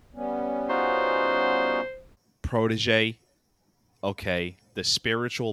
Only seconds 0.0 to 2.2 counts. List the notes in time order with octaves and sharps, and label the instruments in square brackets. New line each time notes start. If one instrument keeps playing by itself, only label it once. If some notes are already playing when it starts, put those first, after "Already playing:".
[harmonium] G3 B3 C#4
[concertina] D#4 F4 F#4 [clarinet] C5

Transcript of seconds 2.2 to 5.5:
protege, okay, the spiritual